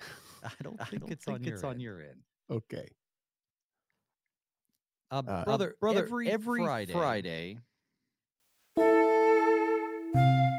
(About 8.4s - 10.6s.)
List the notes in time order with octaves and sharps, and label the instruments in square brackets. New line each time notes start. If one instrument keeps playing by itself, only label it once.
[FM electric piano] E4 [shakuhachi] A4
[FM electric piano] C3 [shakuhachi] F5